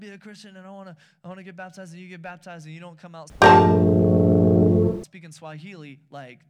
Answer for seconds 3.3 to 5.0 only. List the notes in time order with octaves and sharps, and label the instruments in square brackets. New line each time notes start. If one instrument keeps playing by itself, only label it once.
[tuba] A#1 [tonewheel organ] G2 F3 A3 [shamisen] G4 A#4 A5